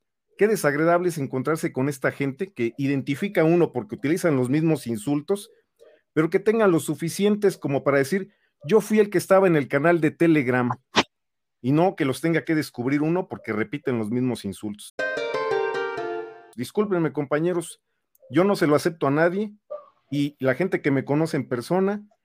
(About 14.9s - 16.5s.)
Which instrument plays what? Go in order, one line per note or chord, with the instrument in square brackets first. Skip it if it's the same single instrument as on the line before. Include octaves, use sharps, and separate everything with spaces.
[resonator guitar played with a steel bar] C5 D#5
A#4 D5
A4 C5
G4 A#4
G4 A#4
F4 A4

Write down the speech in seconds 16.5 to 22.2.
Discúlpenme compañeros, yo no se lo acepto a nadie y la gente que me conoce en persona,